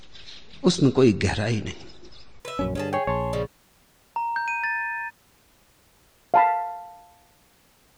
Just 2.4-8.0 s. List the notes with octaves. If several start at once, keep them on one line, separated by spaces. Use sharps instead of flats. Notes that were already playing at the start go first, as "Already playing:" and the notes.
B4 E5
A#1 F#2 C#4
G2 D3 C#4 G#4 A5
G#4 C#5 G5
A#1 C#5 A5 C6
C#3 F3 G3
A#5
G6
D#7
A6
F5 A5 B5